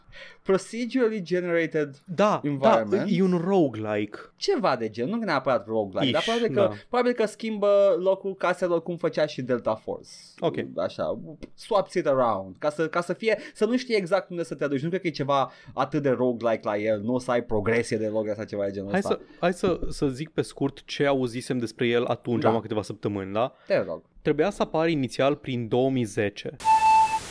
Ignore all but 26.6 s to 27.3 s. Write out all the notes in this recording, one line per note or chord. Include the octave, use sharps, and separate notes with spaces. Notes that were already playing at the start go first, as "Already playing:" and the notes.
A5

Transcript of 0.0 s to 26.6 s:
procedurally generated Da, da, Environment. e un roguelike. ceva de gen, nu neapărat roguelike, dar Ish, probabil că, da. probabil că schimbă locul caselor cum făcea și Delta Force. Ok. Așa, swaps it around, ca să, ca să fie, să nu știi exact unde să te duci. Nu cred că e ceva atât de roguelike la el, nu o să ai progresie de log sau ceva de genul Hai ăsta. să, hai să, să zic pe scurt ce auzisem despre el atunci, Da. da. am câteva săptămâni, da? Te rog. Trebuia să apară inițial prin 2010.